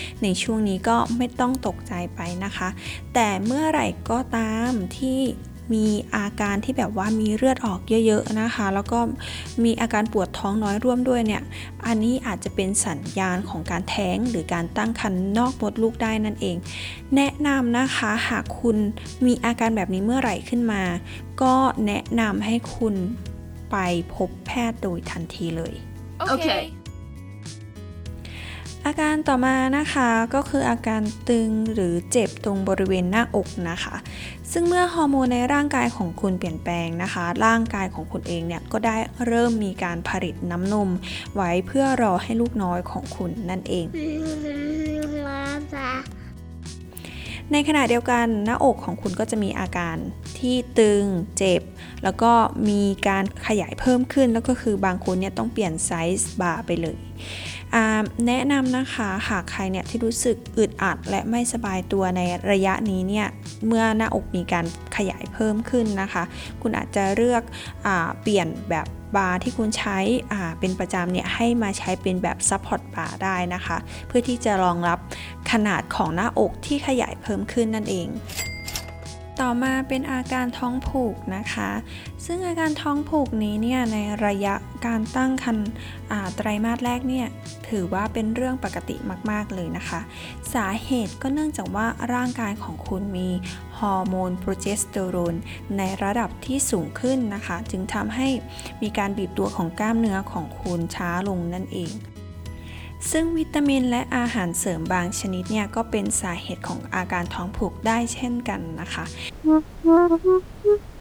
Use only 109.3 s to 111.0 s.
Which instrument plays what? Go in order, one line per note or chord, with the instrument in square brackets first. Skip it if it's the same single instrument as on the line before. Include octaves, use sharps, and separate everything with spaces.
[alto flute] D#4
E4
F4
E4
F#4
G#4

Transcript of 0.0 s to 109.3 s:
ในช่วงนี้ก็ไม่ต้องตกใจไปนะคะแต่เมื่อไหร่ก็ตามที่มีอาการที่แบบว่ามีเลือดออกเยอะๆนะคะ แล้วก็มีอาการปวดท้องน้อยร่วมด้วยเนี่ยอันนี้อาจจะเป็นสัญญาณของการแท้งหรือการตั้งครรภ์นอกมดลูกได้นั่นเองแนะนำนะคะหากคุณมีอาการแบบนี้เมื่อไหร่ขึ้นมาก็แนะนำให้คุณไปพบแพทย์โดยทันทีเลยโอเคอาการต่อมานะคะก็คืออาการตึงหรือเจ็บตรงบริเวณหน้าอกนะคะซึ่งเมื่อฮอร์โมนในร่างกายของคุณเปลี่ยนแปลงนะคะ ร่างกายของคุณเองเนี่ยก็ได้เริ่มมีการผลิตน้ำนมไว้เพื่อรอให้ลูกน้อยของคุณนั่นเองในขณะเดียวกันหน้าอกของคุณก็จะมีอาการที่ตึงเจ็บแล้วก็มีการขยายเพิ่มขึ้นแล้วก็คือบางคนเนี่ยต้องเปลี่ยนไซส์บาร์ไปเลยแนะนำนะคะหากใครเนี่ยที่รู้สึกอึดอัดและไม่สบายตัวในระยะนี้เนี่ยเมื่อหน้าอกมีการขยายเพิ่มขึ้นนะคะคุณอาจจะเลือกเอ่อเปลี่ยนแบบบราที่คุณใช้ เป็นประจำเนี่ยให้มาใช้เป็นแบบ support bra ได้นะคะ เพื่อที่จะรองรับขนาดของหน้าอกที่ขยายเพิ่มขึ้นนั่นเองต่อมาเป็นอาการท้องผูกนะคะซึ่งอาการท้องผูกนี้เนี่ยในระยะการตั้งครรภ์ไตรมาสแรกเนี่ยถือว่าเป็นเรื่องปกติมาก ๆ เลยนะคะสาเหตุก็เนื่องจากว่าร่างกายของคุณมีฮอร์โมนโปรเจสเตอโรนในระดับที่สูงขึ้นนะคะ จึงทำให้มีการบีบตัวของกล้ามเนื้อของคุณช้าลงนั่นเองซึ่งวิตามินและอาหารเสริมบางชนิดเนี่ยก็เป็นสาเหตุของอาการท้องผูกได้เช่นกันนะคะ